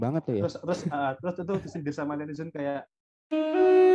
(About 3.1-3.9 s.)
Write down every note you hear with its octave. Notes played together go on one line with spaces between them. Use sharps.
D#4
F#4